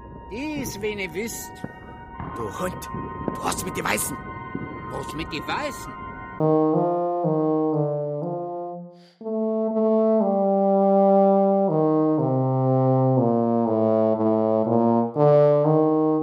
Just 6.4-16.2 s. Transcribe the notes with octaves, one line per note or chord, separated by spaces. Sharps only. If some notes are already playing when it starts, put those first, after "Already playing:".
Already playing: D#3
F3
D#3
D3
F3
A3
A3
G3
D#3
C3
A#2
A2
A2
A#2
D3
D#3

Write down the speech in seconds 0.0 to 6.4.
Dies, wen ihr wisst. Du Hund, du hast mit den Weißen. Was mit den Weißen?